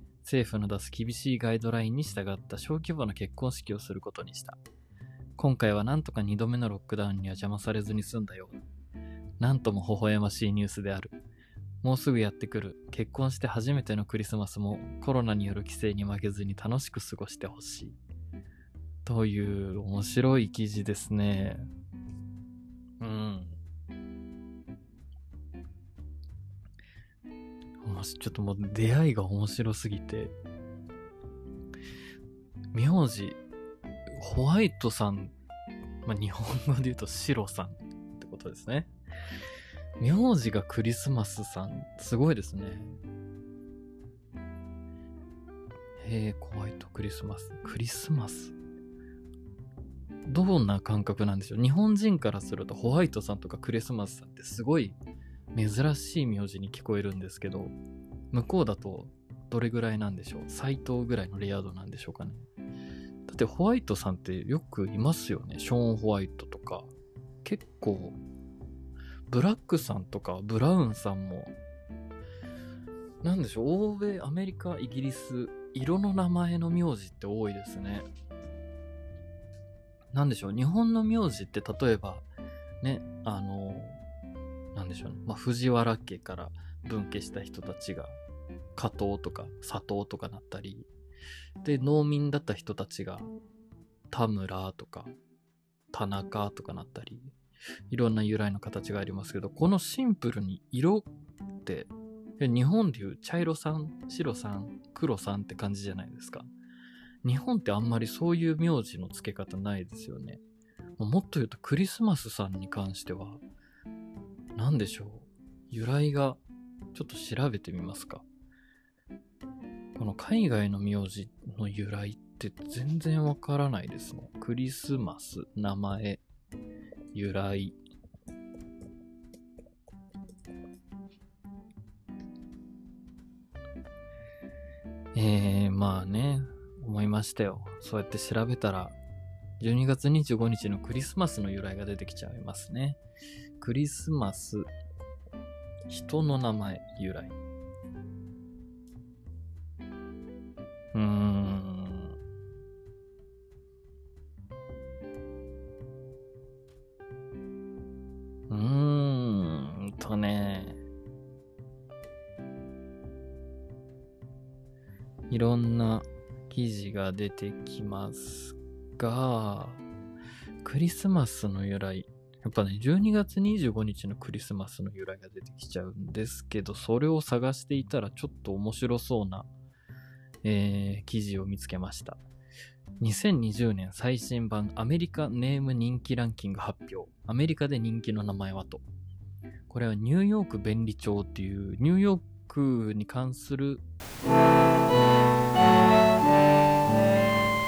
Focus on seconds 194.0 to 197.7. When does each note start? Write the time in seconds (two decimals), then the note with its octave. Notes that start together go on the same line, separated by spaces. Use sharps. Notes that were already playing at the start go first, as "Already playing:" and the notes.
194.24 C3 E3 A3
194.90 B2 A3 B4
195.55 A2 F#3 A3 F#5
195.87 E5
196.20 D3 G3 A5
196.86 A2 G3
197.18 C6